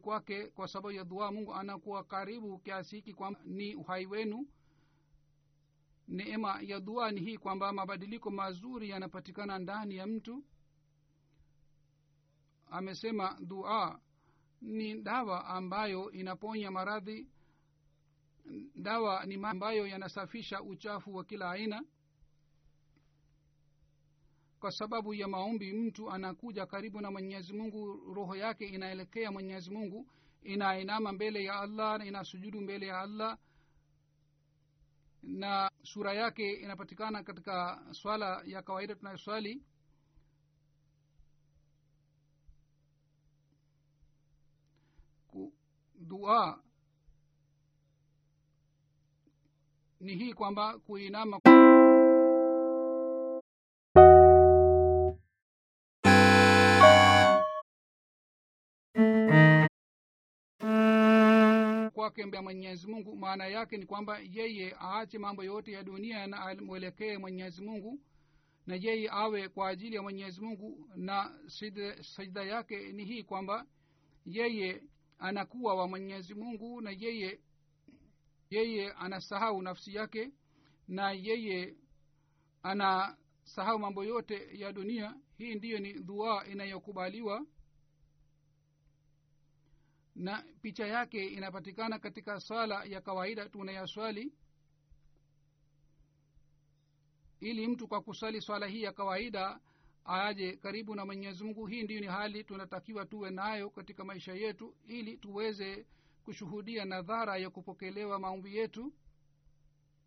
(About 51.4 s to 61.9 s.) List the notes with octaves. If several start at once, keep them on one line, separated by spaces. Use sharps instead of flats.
C4 E4
E2 F#4 D#5 F#5
G2 G3 C4 F4 A4 B4 G5 G#6
F#2 D#5 F#5 C#6
A3
D#3
A3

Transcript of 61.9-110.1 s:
kwake ya mwenyezi mungu maana yake ni kwamba yeye aache mambo yote ya dunia na amwelekee mwenyezi mungu na yeye awe kwa ajili ya mwenyezi mungu na sajida yake ni hii kwamba yeye anakuwa wa mwenyezi mungu na yeye yeye anasahau nafsi yake na yeye anasahau mambo yote ya dunia. Hii ndiyo ni dhua inayokubaliwa na picha yake inapatikana katika swala ya kawaida tunayaswali. Ili mtu kwa kusali swala hii ya kawaida aje karibu na mwenyezi mungu hii ndiyo ni hali tunatakiwa tuwe nayo katika maisha yetu ili tuweze kushuhudia nadhara ya kupokelewa maombi yetu.